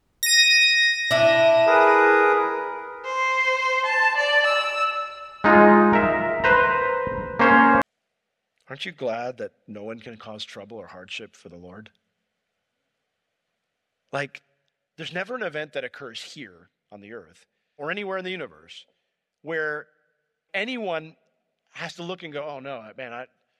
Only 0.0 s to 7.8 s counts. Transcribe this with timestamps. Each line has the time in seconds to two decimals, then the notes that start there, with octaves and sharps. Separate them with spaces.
0.23 A#6 D#7
1.11 D4 E4
1.67 G#4 A#4 B4
3.05 C5
3.85 A5
4.17 D5
4.46 E6
5.44 G#3 D#4 F4
5.93 A#4 E5
6.44 B4 C5 A#5
7.39 A#3 C#4 C5 C#5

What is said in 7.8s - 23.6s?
Aren't you glad that no one can cause trouble or hardship for the Lord? Like, there's never an event that occurs here on the earth or anywhere in the universe where anyone has to look and go, oh no, man, I,